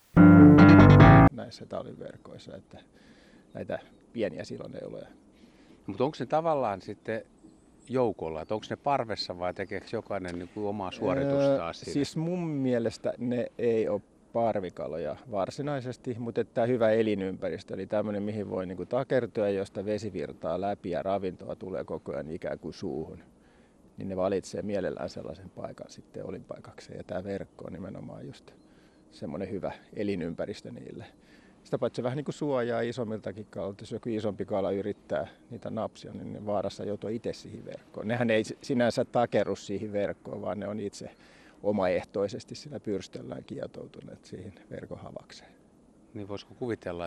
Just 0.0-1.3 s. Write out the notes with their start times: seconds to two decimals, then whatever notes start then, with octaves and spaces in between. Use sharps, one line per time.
0.17 G2 F3
0.37 D3
0.58 G2 F3
0.68 E3
0.78 G1 D3
0.89 D3
1.00 A1 C#3